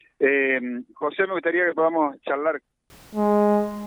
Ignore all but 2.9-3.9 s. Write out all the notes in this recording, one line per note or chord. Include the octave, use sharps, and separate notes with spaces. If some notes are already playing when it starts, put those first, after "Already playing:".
G#3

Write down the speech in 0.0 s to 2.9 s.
Eh, José, me gustaría que podamos charlar,